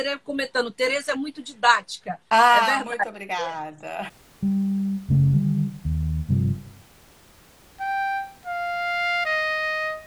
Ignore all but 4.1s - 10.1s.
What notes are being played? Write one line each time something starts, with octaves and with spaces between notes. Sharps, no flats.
G3
F#1 C#3 A3
D3 D#3 G3
D#2
G1 G2 C3 F3
G5
F5
D#5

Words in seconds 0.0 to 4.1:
comentando, Tereza é muito didática. Ah, é muito obrigada.